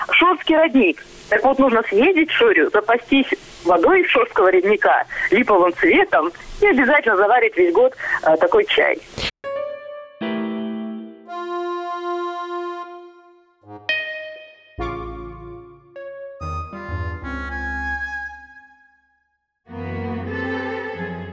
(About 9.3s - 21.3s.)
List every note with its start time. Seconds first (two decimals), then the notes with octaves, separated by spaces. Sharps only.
9.44 C#5
9.56 D5
10.21 A3 E4 G4 A#4 B4
11.28 F4
13.64 G#2
13.89 D#5
14.78 A1 C#3 F4 C#6 D6
15.96 C#5
16.41 E2 D#3 D#6
16.73 G3 F4
16.89 E2 G2
17.22 C#2 C4 C#4
17.50 G#5
19.67 F#2 E3 A#3 B3 F#4
20.25 C4 G4 A4 B4
20.95 F#2 F3 G#4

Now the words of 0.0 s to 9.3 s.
Шорский родник. Так вот, нужно съездить в Шорию, запастись водой из Шорского родника, липовым цветом и обязательно заварить весь год э, такой чай.